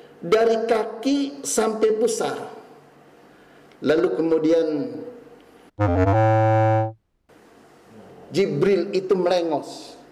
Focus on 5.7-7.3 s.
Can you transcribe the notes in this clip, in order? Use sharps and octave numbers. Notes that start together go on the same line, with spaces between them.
G#2
F2
F#2
G2
A2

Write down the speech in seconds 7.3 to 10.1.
Jibril itu melengos.